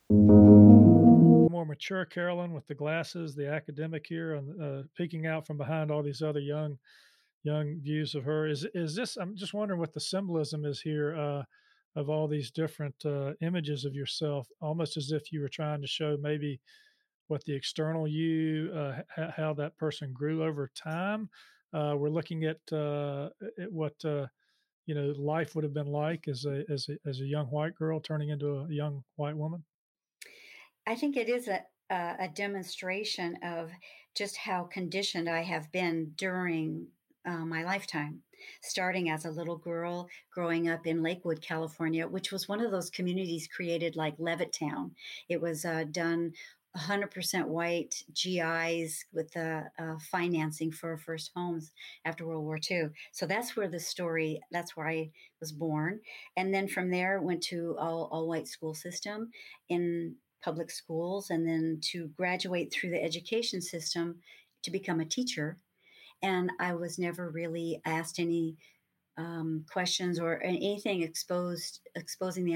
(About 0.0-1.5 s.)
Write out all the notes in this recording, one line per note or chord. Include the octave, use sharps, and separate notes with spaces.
G#2
G#2
G#2
A#3
E3
A#3
E3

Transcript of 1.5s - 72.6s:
more mature Carolyn with the glasses, the academic here, and uh, peeking out from behind all these other young, young views of her. Is is this? I'm just wondering what the symbolism is here uh, of all these different uh, images of yourself, almost as if you were trying to show maybe what the external you, uh, how that person grew over time. Uh, we're looking at, uh, at what you know life would have been like as a as a as a young white girl turning into a young white woman. I think it is a, a demonstration of just how conditioned I have been during uh, my lifetime, starting as a little girl, growing up in Lakewood, California, which was one of those communities created like Levittown. It was uh, done 100% white GIs with the uh, financing for first homes after World War II. So that's where the story, that's where I was born. And then from there, went to all, all white school system in public schools and then to graduate through the education system to become a teacher. And I was never really asked any um, questions or anything exposed exposing the